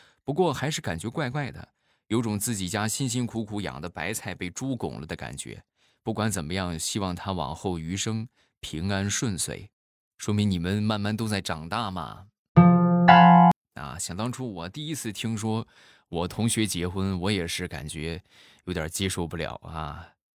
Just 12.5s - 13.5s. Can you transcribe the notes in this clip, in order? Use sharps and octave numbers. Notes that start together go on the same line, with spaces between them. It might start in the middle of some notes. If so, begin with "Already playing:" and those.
F3
F5 F#5 G#5 A5 B5 C6